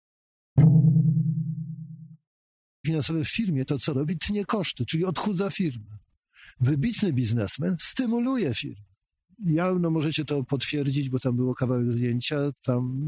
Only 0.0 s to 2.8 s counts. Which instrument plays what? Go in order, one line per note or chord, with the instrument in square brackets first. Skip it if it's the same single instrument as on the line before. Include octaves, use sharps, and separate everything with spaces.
[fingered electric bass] C3 D#3 E3